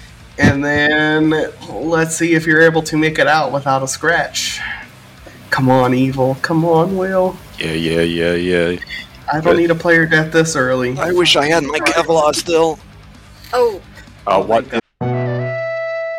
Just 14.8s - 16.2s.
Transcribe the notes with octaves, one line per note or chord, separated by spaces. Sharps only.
B2 F#5
E5
D5
E5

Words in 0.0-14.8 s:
And then let's see if you're able to make it out without a scratch. Come on, Evil. Come on, Will. Yeah, yeah, yeah, yeah. I don't need a player death this early. I wish I had my Kevlar still. Oh, Uh, Oh my what God.